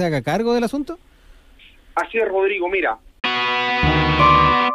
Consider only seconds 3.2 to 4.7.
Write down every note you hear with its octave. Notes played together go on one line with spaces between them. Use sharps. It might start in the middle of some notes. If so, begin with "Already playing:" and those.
B3 F#4
D2 D#3
D5 C6